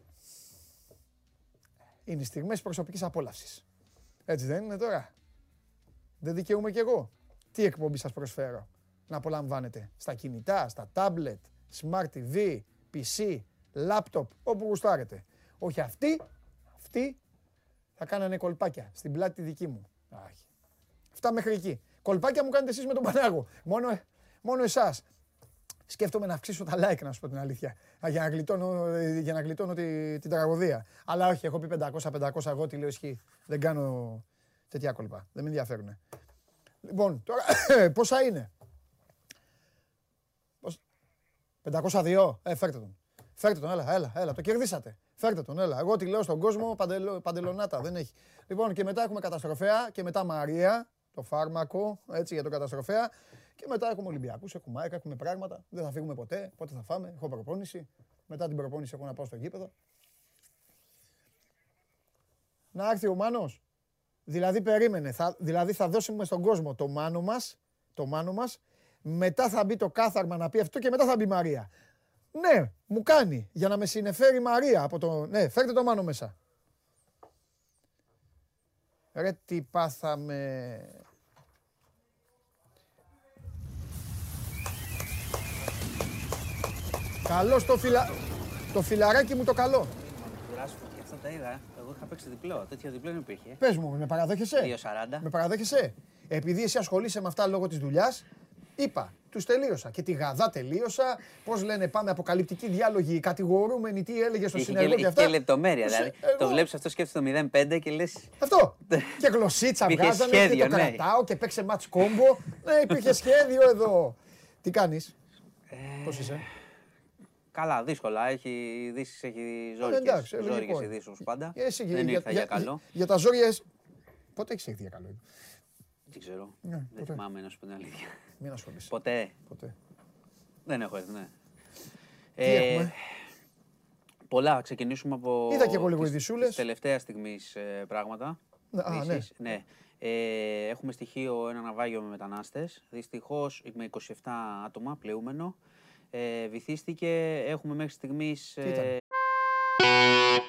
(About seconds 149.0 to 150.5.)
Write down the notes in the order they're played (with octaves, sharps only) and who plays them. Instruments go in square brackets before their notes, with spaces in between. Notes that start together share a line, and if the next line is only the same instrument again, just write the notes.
[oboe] C5
[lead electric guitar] F#4 B4 [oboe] F#5